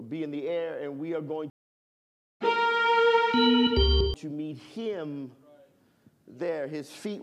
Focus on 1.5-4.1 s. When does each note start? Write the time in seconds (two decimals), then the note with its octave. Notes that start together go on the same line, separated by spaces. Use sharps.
2.44 A#4
3.34 B3
3.77 C#2 G4